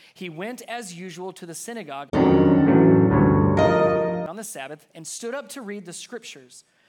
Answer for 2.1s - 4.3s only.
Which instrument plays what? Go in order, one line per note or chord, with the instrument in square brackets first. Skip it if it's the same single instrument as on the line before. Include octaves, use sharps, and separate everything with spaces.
[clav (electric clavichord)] F2 D#3 F#3 [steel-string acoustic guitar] C#4 D4
[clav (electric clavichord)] A2 E3 F#3
D2 G2 C#5
[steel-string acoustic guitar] F3 D#5 [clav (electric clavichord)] A#4 F5 A#5